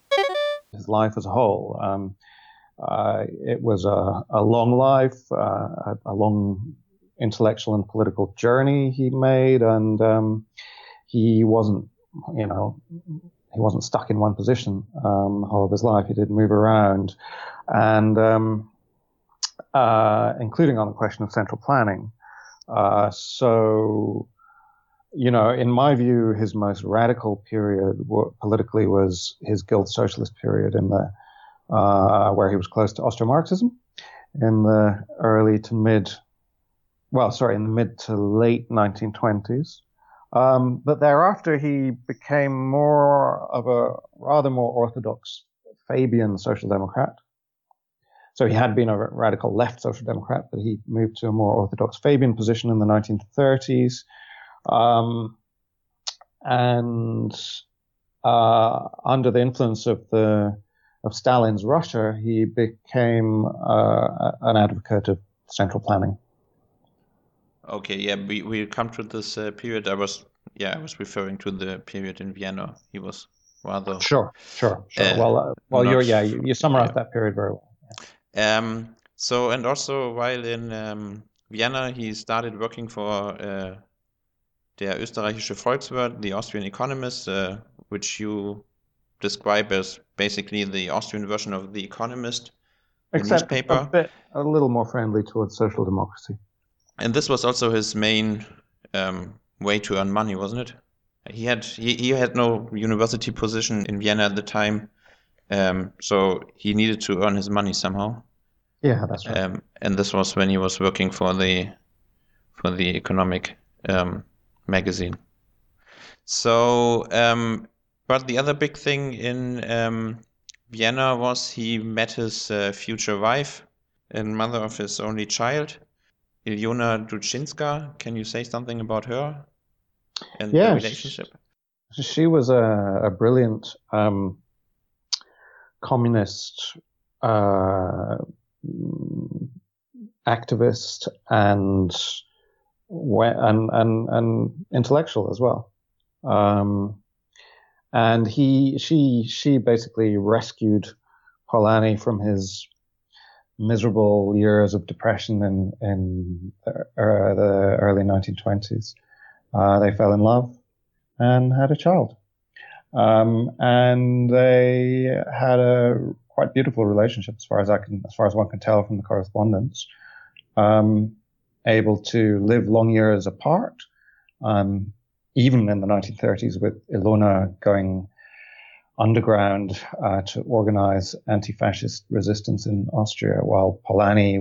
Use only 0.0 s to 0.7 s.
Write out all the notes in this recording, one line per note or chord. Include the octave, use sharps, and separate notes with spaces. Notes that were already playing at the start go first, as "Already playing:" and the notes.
C#5
G4
C#5
F#4
D5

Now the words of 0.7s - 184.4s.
his life as a whole, um, uh, it was a, a long life, uh, a, a, long intellectual and political journey he made, and um, he wasn't, you know, he wasn't stuck in one position um, the whole of his life. He did move around, and um, uh, including on the question of central planning. Uh, so, you know, in my view, his most radical period politically was his guild socialist period in the uh, where he was close to Austro-Marxism in the early to mid, well, sorry, in the mid to late 1920s. Um, but thereafter, he became more of a rather more orthodox Fabian social democrat. So he had been a radical left social democrat, but he moved to a more orthodox Fabian position in the 1930s. Um, and uh, under the influence of the of Stalin's Russia, he became uh, an advocate of central planning. Okay, yeah, we we come to this uh, period. I was yeah, I was referring to the period in Vienna. He was rather sure, sure, sure. Uh, well, uh, well, you're yeah, you, you summarized yeah. that period very well. Um, so and also while in um, Vienna, he started working for uh, der österreichische Volkswirt, the Austrian Economist, uh, which you describe as basically the Austrian version of the Economist Except newspaper. a bit, a little more friendly towards social democracy. And this was also his main um, way to earn money, wasn't it? He had he, he had no university position in Vienna at the time, um, so he needed to earn his money somehow. Yeah, that's right. Um, and this was when he was working for the for the economic um, magazine. So, um, but the other big thing in um, Vienna was he met his uh, future wife and mother of his only child, Ilona Duczyńska. Can you say something about her and Yeah, the sh- relationship? She was a, a brilliant um, communist uh, activist and, and and and intellectual as well. Um, and he she she basically rescued Polanyi from his miserable years of depression in in the, uh, the early 1920s. Uh, they fell in love and had a child. Um, and they had a quite beautiful relationship as far as I can, as far as one can tell from the correspondence. Um, able to live long years apart, um, even in the 1930s with Ilona going underground uh, to organize anti-fascist resistance in Austria while Polanyi